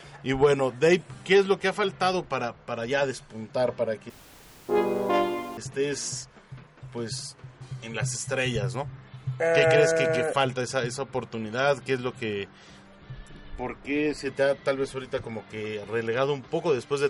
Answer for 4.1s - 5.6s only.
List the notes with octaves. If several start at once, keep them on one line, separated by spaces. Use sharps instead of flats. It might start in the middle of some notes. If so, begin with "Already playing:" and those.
B2 G3 F4 G#4
D4 F4